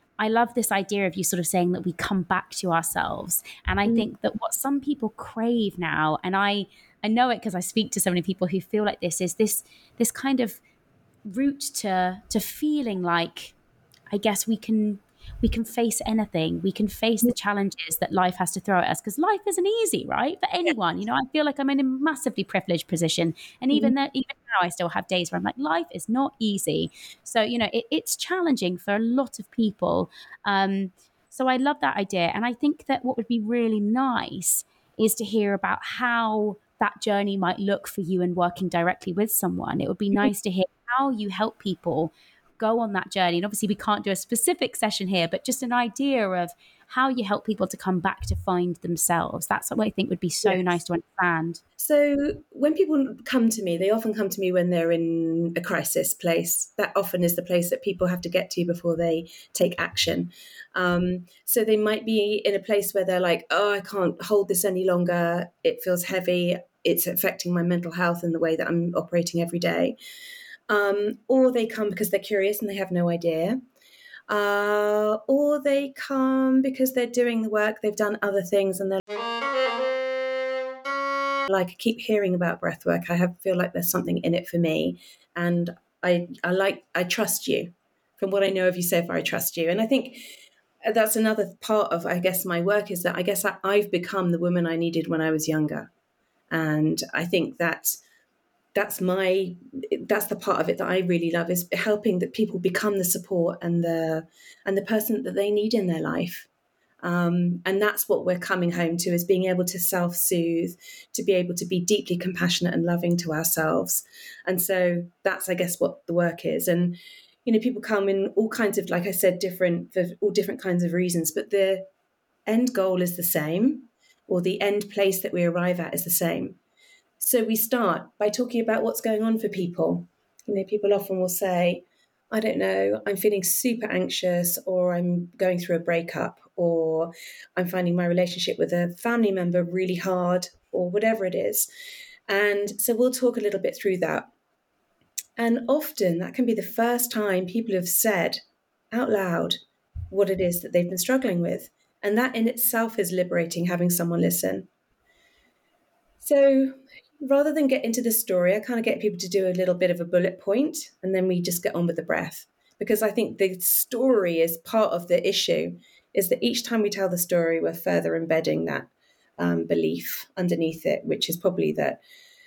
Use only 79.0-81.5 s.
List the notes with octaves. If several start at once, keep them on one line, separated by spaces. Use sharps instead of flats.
G#3
A#3
C#4
C4
A#3
C4
C#4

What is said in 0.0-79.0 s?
I love this idea of you sort of saying that we come back to ourselves. And I mm. think that what some people crave now, and I I know it because I speak to so many people who feel like this, is this this kind of route to to feeling like I guess we can we can face anything. We can face the challenges that life has to throw at us because life isn't easy, right? For anyone, you know, I feel like I'm in a massively privileged position, and even mm-hmm. that, even now, I still have days where I'm like, life is not easy. So you know, it, it's challenging for a lot of people. Um, so I love that idea, and I think that what would be really nice is to hear about how that journey might look for you in working directly with someone. It would be mm-hmm. nice to hear how you help people go on that journey. And obviously, we can't do a specific session here, but just an idea of how you help people to come back to find themselves. That's what I think would be so yes. nice to understand. So, when people come to me, they often come to me when they're in a crisis place. That often is the place that people have to get to before they take action. Um, so, they might be in a place where they're like, oh, I can't hold this any longer. It feels heavy. It's affecting my mental health and the way that I'm operating every day um, or they come because they're curious and they have no idea. Uh, or they come because they're doing the work, they've done other things, and they're